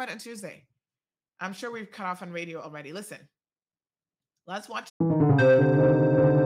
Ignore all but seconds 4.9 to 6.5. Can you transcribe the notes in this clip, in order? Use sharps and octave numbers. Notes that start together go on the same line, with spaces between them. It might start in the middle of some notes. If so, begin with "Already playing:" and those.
E3
D#3
D3
C#3
C3 C5
D3
D#3
D3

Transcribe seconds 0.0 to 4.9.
about it on Tuesday. I'm sure we've cut off on radio already. Listen, let's watch